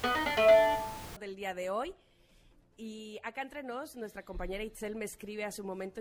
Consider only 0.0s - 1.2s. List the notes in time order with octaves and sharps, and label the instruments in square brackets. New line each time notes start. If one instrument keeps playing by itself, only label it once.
[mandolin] B3
D#4
D4
A3
D4